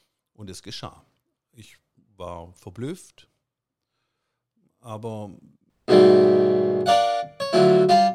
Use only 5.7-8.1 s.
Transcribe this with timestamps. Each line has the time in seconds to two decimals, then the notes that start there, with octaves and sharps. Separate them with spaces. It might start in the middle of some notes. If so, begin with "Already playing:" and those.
5.88 G#2 B2 D#3 G3 A3
6.86 D4 A#4 D5 F5 F#5
7.40 C#5
7.53 D3 F3 F#3 A3 E4
7.89 G3 F4 G4 F5